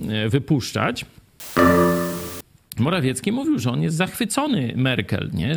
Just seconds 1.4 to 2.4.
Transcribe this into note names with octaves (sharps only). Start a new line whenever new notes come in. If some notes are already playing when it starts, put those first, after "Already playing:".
F2 D5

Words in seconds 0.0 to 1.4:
wypuszczać.